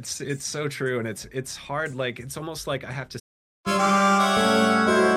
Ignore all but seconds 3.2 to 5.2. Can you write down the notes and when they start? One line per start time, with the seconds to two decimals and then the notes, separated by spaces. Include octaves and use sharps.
3.67 G3 F4 C#5 D5 E6
3.79 G#3 G4 F5 D6
4.19 C#5 E5 F#5
4.37 A2 A3 C#4 A4
4.87 E4 F#4 C5 D#5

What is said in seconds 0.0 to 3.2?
it's it's so true and it's it's hard like it's almost like i have to